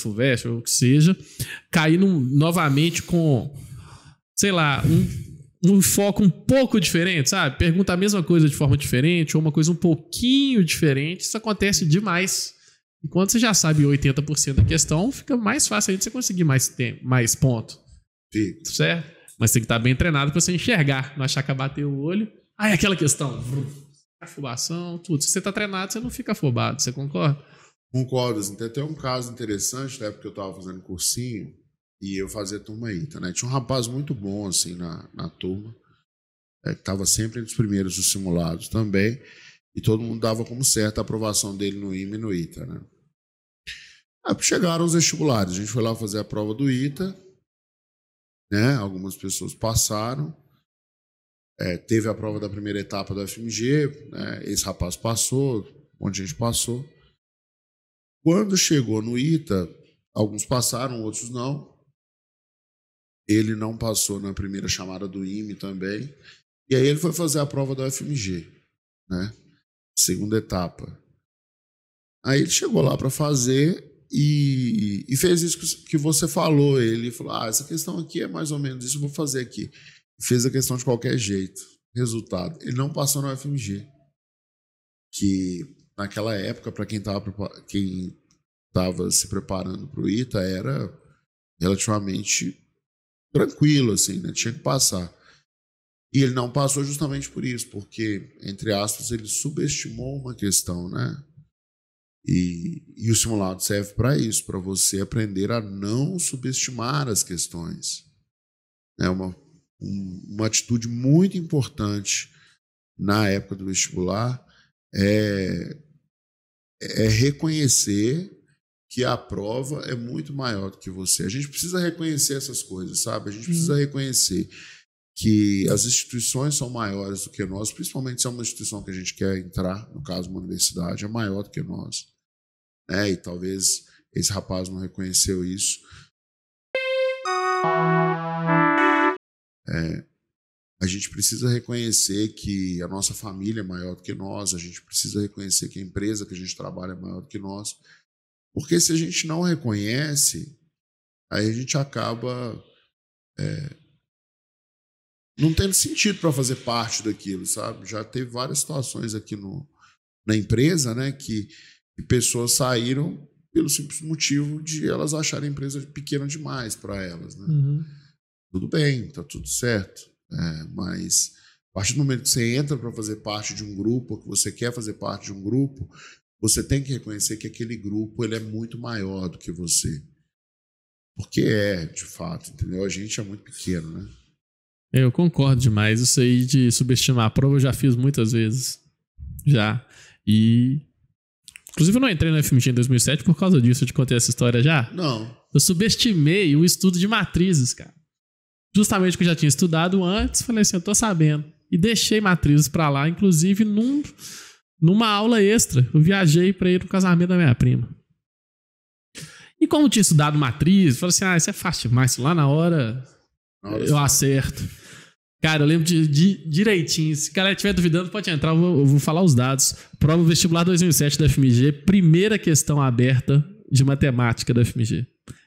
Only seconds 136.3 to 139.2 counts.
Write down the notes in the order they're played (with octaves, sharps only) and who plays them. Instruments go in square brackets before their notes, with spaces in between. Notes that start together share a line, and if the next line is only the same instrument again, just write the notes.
[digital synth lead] C5
[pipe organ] F#4 [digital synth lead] D#6
[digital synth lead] E3
[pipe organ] D4 E4
[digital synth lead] F#4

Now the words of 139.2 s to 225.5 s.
É, a gente precisa reconhecer que a nossa família é maior do que nós, a gente precisa reconhecer que a empresa que a gente trabalha é maior do que nós. Porque se a gente não reconhece, aí a gente acaba é, não tendo sentido para fazer parte daquilo, sabe? Já teve várias situações aqui no, na empresa, né, que, que pessoas saíram pelo simples motivo de elas acharem a empresa pequena demais para elas. Né? Uhum. Tudo bem, tá tudo certo. É, mas a partir do momento que você entra para fazer parte de um grupo, que você quer fazer parte de um grupo, você tem que reconhecer que aquele grupo ele é muito maior do que você. Porque é, de fato, entendeu? A gente é muito pequeno, né? Eu concordo demais. Isso aí de subestimar a prova eu já fiz muitas vezes. Já. E Inclusive, eu não entrei no FMG em 2007 por causa disso. Eu te contei essa história já? Não. Eu subestimei o estudo de matrizes, cara. Justamente porque eu já tinha estudado antes, falei assim, eu tô sabendo. E deixei matrizes para lá, inclusive num, numa aula extra. Eu viajei para ir no casamento da minha prima. E como tinha estudado matriz, falei assim: ah, isso é fácil demais, lá na hora Hora eu acerto. Cara, eu lembro de, de- direitinho. Se o galera estiver duvidando, pode entrar, eu vou, eu vou falar os dados. Prova vestibular 2007 da FMG, primeira questão aberta de matemática da FMG.